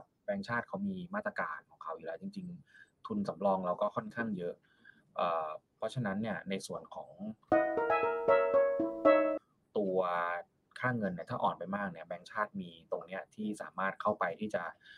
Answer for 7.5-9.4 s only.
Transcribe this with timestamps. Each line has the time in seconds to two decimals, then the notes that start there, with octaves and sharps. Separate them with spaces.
7.52 E4 D#5 F#5
7.77 A#4
7.90 E5 G#5
8.03 A#4
8.28 A#4 C#5 E5
8.54 C#5
8.80 E4
9.05 D#4 C#5 E5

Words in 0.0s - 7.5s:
แบงก์ชาติเขามีมาตรการของเขาอยู่แล้วจริง ๆ ทุนสำรองเราก็ค่อนข้างเยอะเพราะฉะนั้นเนี่ยในส่วนของ